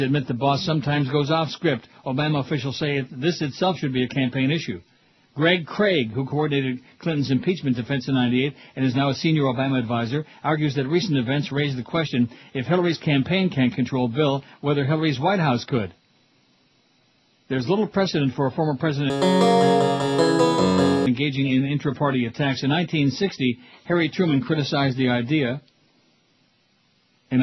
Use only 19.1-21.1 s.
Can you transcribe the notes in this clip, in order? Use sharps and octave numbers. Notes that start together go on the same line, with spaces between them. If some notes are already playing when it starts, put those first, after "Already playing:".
Already playing: C#3
F#3
A#3
C#3
C#3
C#3
E3
B3
F#2
C#3